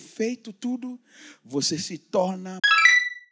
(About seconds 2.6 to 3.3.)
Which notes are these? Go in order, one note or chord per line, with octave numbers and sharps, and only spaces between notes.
G#6
E6
D7
B6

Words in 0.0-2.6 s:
feito tudo, você se torna